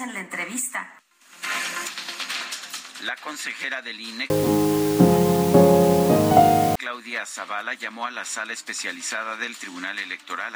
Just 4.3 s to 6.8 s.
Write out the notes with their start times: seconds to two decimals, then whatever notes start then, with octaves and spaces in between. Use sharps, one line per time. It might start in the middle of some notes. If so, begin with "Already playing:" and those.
Already playing: G#2 D#3 G#3 C5
4.42 G#2 D#3 G#3
4.99 F#2 C#3 F3 G#3
5.54 F#2 C#3 F3 G#3 C#5
6.09 G#2 D#3 A#3 D#5
6.30 F#5
6.37 F5